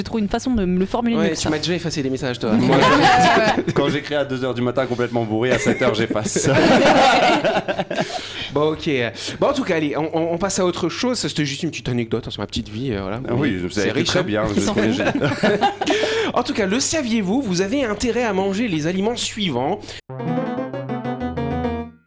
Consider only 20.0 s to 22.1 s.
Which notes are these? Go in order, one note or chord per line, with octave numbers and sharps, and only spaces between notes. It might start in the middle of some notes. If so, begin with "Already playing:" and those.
C3
A#3
E3 B3
C4
A3 B3
C3 C4
C3 C#4
A3 B3
C3 B3
E2 B3
C#3 A#3
E2 B3
E2 A#3